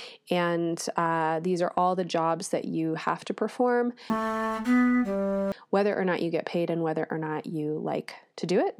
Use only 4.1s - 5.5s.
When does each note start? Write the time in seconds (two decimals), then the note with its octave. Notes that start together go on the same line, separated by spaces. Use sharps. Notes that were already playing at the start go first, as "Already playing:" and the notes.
Already playing: A3
4.65 B3
5.05 G3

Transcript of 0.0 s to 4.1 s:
And uh, these are all the jobs that you have to perform,